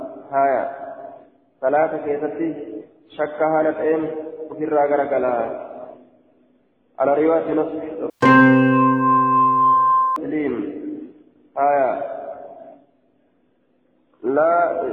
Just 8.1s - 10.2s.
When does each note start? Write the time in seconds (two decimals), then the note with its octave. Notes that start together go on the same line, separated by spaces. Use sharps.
8.22 C3 C4 C5